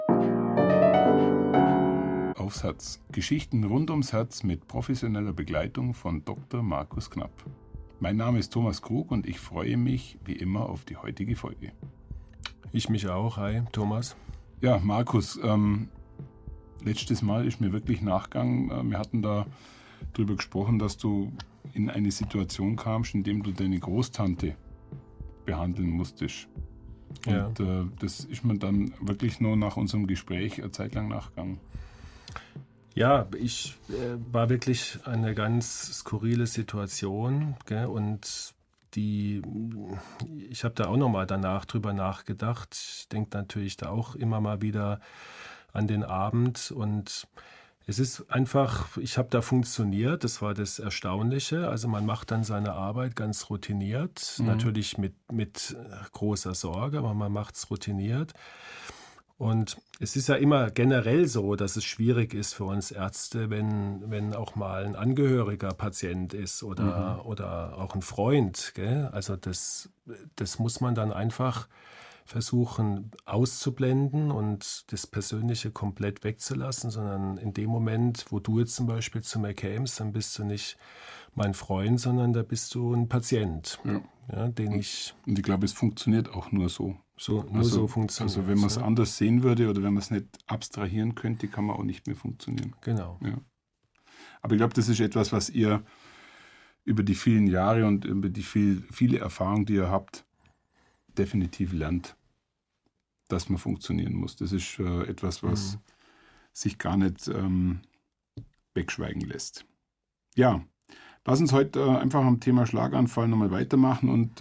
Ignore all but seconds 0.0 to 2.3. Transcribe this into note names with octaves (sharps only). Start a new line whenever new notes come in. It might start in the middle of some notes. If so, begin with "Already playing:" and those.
Already playing: D#5
A#1 A#2 G3
F#1 F#2 D3 F#3 D5
D#5
E5
F#5
F#2 D3 G3 B3
D2 C#3 F#3 F#5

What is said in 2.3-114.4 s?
aufs Herz. Geschichten rund ums Herz mit professioneller Begleitung von Dr. Markus Knapp. Mein Name ist Thomas Krug und ich freue mich wie immer auf die heutige Folge. Ich mich auch. Hi, Thomas. Ja, Markus, ähm, letztes Mal ist mir wirklich nachgegangen. Äh, wir hatten da drüber gesprochen, dass du in eine Situation kamst, in dem du deine Großtante behandeln musstest. Ja. Und äh, das ist mir dann wirklich nur nach unserem Gespräch eine Zeit lang nachgegangen. Ja, ich äh, war wirklich eine ganz skurrile Situation gell, und die, ich habe da auch nochmal danach drüber nachgedacht. Ich denke natürlich da auch immer mal wieder an den Abend und es ist einfach, ich habe da funktioniert, das war das Erstaunliche. Also man macht dann seine Arbeit ganz routiniert, mhm. natürlich mit, mit großer Sorge, aber man macht es routiniert. Und es ist ja immer generell so, dass es schwierig ist für uns Ärzte, wenn, wenn auch mal ein Angehöriger Patient ist oder, mhm. oder auch ein Freund. Gell? Also das, das muss man dann einfach versuchen auszublenden und das Persönliche komplett wegzulassen, sondern in dem Moment, wo du jetzt zum Beispiel zu mir kämst, dann bist du nicht mein Freund, sondern da bist du ein Patient, ja. Ja, den ich. Und ich glaube, es funktioniert auch nur so. So, nur also, so funktioniert Also wenn man es ja. anders sehen würde oder wenn man es nicht abstrahieren könnte, kann man auch nicht mehr funktionieren. Genau. Ja. Aber ich glaube, das ist etwas, was ihr über die vielen Jahre und über die viel, viele Erfahrungen, die ihr habt, definitiv lernt, dass man funktionieren muss. Das ist äh, etwas, was mhm. sich gar nicht ähm, wegschweigen lässt. Ja, lass uns heute äh, einfach am Thema Schlaganfall nochmal weitermachen und